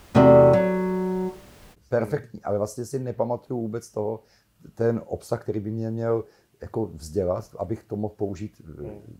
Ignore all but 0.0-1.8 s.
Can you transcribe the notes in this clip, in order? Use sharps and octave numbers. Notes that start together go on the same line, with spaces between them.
E2 C3 A3 B3 F#4 D5
F#3